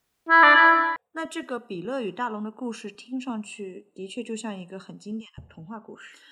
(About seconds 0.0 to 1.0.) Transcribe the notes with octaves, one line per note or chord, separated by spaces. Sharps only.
E4
D4
E4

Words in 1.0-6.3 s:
那这个比勒与大龙的故事听上去的确就像一个很经典的童话故事。